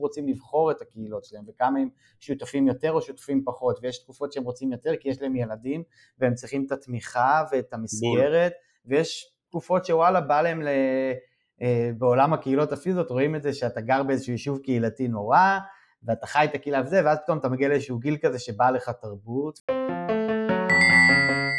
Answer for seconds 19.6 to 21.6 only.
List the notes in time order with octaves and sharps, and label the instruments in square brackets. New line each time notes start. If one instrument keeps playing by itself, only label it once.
[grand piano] C4
F3
A3
A3
F#3
[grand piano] F2 [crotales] B6
[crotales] C7
[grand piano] F2 [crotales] B6
[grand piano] C#3
C#3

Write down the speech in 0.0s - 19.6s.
רוצים לבחור את הקהילות שלהם וכמה הם שותפים יותר או שותפים פחות ויש תקופות שהם רוצים יותר כי יש להם ילדים והם צריכים את התמיכה ואת המסגרת. ויש תקופות שוואלה בא להם ל... אה, בעולם הקהילות הפיזיות רואים את זה שאתה גר באיזשהו יישוב קהילתי נורא ואתה חי את הקהילה וזה, ואז פתאום אתה מגיע לאיזשהו גיל כזה שבא לך תרבות